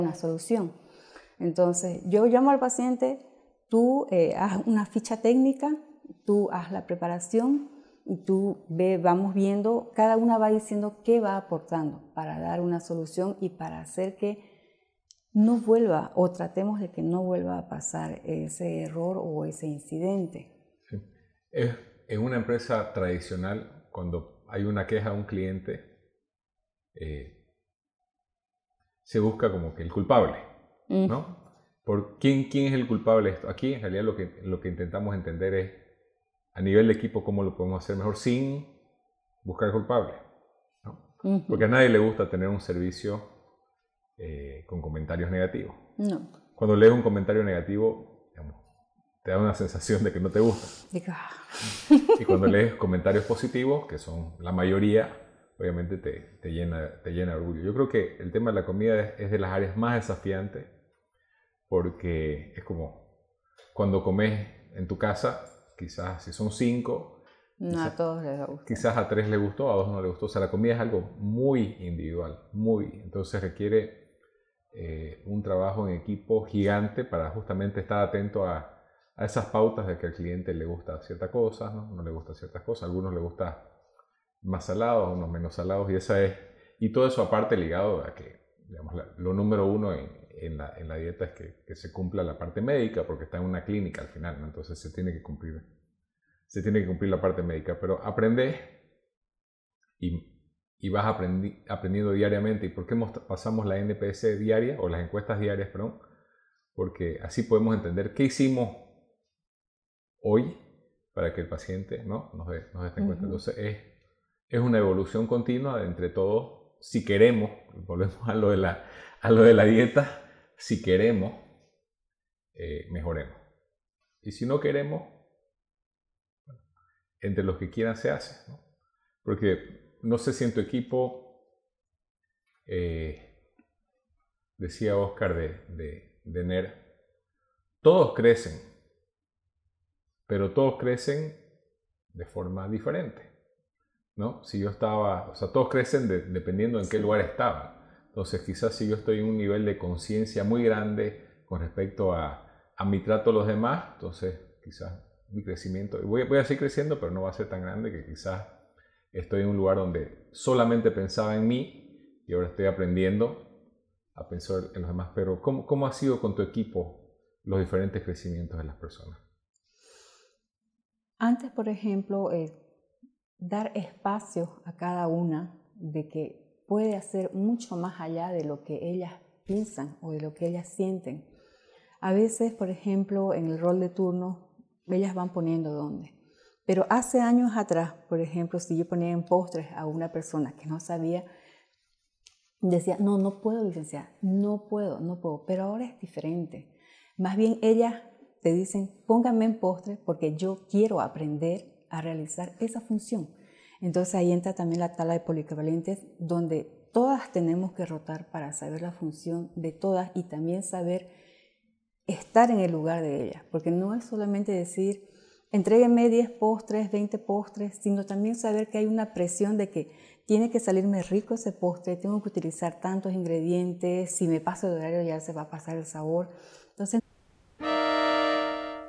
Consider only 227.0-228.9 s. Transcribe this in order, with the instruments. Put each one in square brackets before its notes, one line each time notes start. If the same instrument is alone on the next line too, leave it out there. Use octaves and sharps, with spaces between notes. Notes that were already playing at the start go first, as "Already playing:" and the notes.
[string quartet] D#4 A#4 D5 E5 F5